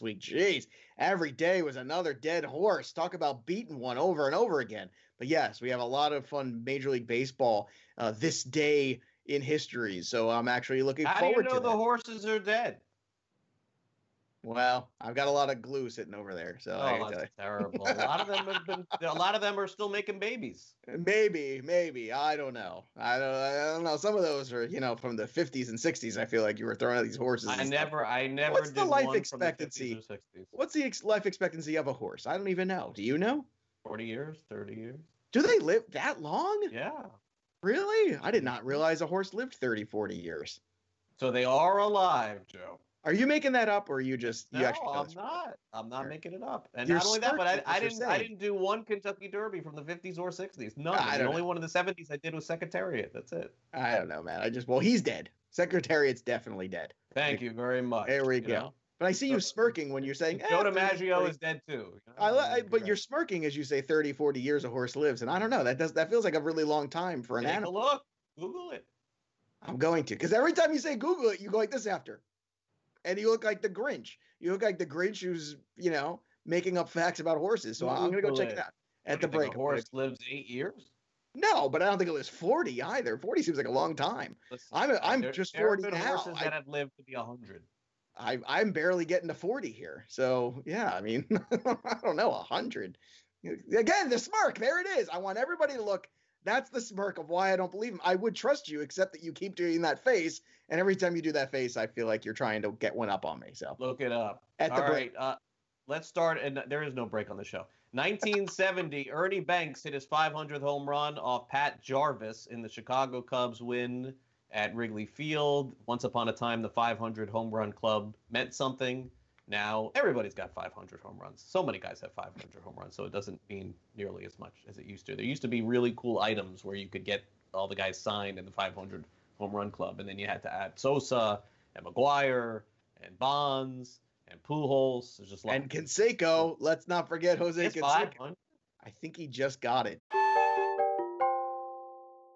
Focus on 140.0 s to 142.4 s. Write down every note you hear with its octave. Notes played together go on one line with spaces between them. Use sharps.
G4 A5
A#4 D5 G5
G4
A#4 D5 G5
F4
C5 G5 C6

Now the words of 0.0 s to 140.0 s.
week. Jeez, every day was another dead horse. Talk about beating one over and over again. But yes, we have a lot of fun Major League Baseball uh, this day in history. So I'm actually looking How forward do you know to the that. horses are dead? Well, I've got a lot of glue sitting over there, so Oh, that's terrible. A lot of them have been. A lot of them are still making babies. Maybe, maybe I don't know. I don't. I don't know. Some of those are, you know, from the 50s and 60s. I feel like you were throwing out these horses. I and stuff. never. I never. What's the life the expectancy? 50s or 60s. What's the ex- life expectancy of a horse? I don't even know. Do you know? Forty years, thirty years. Do they live that long? Yeah. Really? I did not realize a horse lived 30, 40 years. So they are alive, Joe. Are you making that up, or are you just you No, I'm not. I'm not making it up. And You're not only that, but I, I didn't. I didn't do one Kentucky Derby from the 50s or 60s. None. I the only know. one in the 70s I did was Secretariat. That's it. I don't know, man. I just well, he's dead. Secretariat's definitely dead. Thank you very much. There we you go. know? But I see you smirking when you're saying. Joe eh, 30, DiMaggio is dead too. you know? I, I, but you're smirking as you say 30, 40 years a horse lives, and I don't know. That does that feels like a really long time for an Take animal. a look. Google it. I'm going to because every time you say Google it, you go like this after, and you look like the Grinch. You look like the Grinch who's you know making up facts about horses. So I'm gonna go check it. out at the break. A horse lives eight years. No, but I don't think it was 40 either. 40 seems like a long time. Listen, I'm- I'm there- just there 40 been now. Horses I- that have lived to be hundred. I, I'm barely getting to 40 here. So yeah, I mean, I don't know, 100. Again, the smirk. There it is. I want everybody to look. That's the smirk of why I don't believe him. I would trust you, except that you keep doing that face, and every time you do that face, I feel like you're trying to get one up on me. So Look it up. At the break. right, uh, let's start. And there is no break on the show. 1970, Ernie Banks hit his 500th home run off Pat Jarvis in the Chicago Cubs win at Wrigley Field. Once upon a time, the 500 home run club meant something. Now everybody's got 500 home runs. So many guys have 500 home runs, so it doesn't mean nearly as much as it used to. There used to be really cool items where you could get all the guys signed in the 500 home run club, and then you had to add Sosa and McGwire and Bonds and Pujols. There's just and. Canseco, let's not forget Jose It's Canseco. 500. I think he just got it.